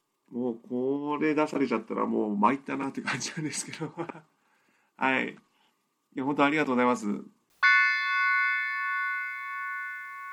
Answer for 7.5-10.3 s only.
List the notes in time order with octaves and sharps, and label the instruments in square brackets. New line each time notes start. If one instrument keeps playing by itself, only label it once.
[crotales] C#6 F#6 A6 C7 C#7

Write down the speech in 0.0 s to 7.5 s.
もうこれ出されちゃったらもう参ったなって感じなんですけど。はい。いや、本当ありがとうございます。